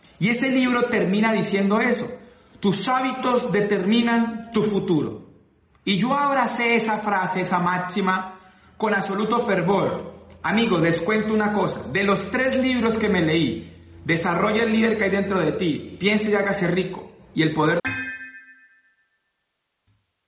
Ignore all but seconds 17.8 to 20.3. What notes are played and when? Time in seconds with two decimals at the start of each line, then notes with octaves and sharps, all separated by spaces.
17.85 G6 A6 B6 C7 D#7